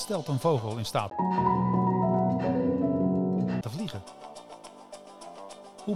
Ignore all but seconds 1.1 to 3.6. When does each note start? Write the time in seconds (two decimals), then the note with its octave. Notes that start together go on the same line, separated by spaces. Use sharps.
1.11 G#5
1.19 F#3 A#5
1.37 E1 A#5
1.46 B5
1.55 F#3
1.73 F#3 B5
1.87 E2 A#5
2.02 E5
2.10 E2 F#5
2.28 G#1
2.44 G#1 C#5
2.55 B4
2.64 F#2
2.82 C#3 E5
3.00 F#3
3.18 F#2
3.36 B1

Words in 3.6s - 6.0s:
te vliegen? Hoe